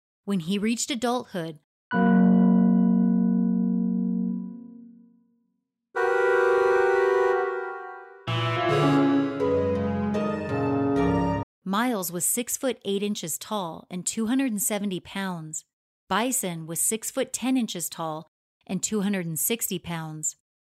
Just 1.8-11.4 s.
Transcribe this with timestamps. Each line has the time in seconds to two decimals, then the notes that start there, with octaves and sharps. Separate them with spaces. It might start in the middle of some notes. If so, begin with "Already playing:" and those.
1.91 F#3 A#3 C4 B5 F#6
5.95 F#4 G4 A#4 B4
8.28 A#2 E3
8.56 F4
8.69 D3 G#4 C#5
8.83 C#4
9.40 F#2 G#3 B4
9.75 C#3
10.14 D#3 A#4 D#5 A5
10.49 A#2 C#3
10.96 C#2 G#2 F3 A#4 D5 A#5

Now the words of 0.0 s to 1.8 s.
When he reached adulthood,